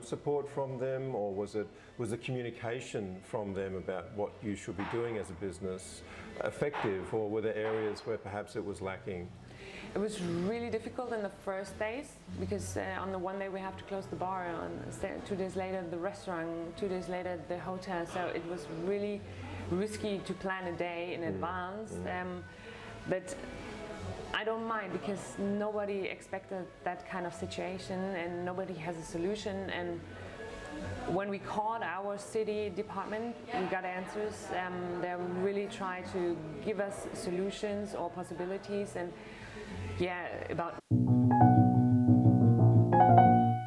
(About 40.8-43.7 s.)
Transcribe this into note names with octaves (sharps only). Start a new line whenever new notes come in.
B1
B2
B2
G#5
B1 F#5
B1
B2
B2
B1
B1
A#2
A#1
A#1
F3 G#5
F#5
A#2 F5
F#5
A#1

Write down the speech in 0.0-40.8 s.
support from them, or was it was the communication from them about what you should be doing as a business effective, or were there areas where perhaps it was lacking? It was really difficult in the first days because uh, on the one day we have to close the bar, on two days later the restaurant, two days later the hotel. So it was really risky to plan a day in advance. Um, but I don't mind because nobody expected that kind of situation and nobody has a solution. And when we called our city department, we got answers. Um, they really try to give us solutions or possibilities. And yeah, about